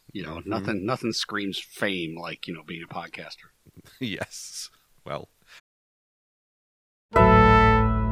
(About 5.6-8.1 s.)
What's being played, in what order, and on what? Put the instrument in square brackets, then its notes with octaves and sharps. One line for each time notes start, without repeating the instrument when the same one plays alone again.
[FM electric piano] G#1 C#2 F#3 [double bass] A2 [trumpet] A4 [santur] B4 E5